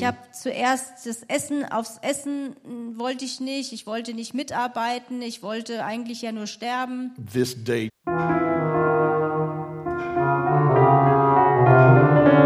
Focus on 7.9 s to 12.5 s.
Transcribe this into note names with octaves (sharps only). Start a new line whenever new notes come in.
E3 F4
E4
D#3
F4
F4
C#3 F4
D3 F#4
C3
C#3 G4
G#4
F#4
B2
C3 F4
D#3
D3 D4
D4
D3 C#4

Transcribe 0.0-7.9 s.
habe zuerst das Essen, aufs Essen mm, wollte ich nicht, ich wollte nicht mitarbeiten, ich wollte eigentlich ja nur sterben. This day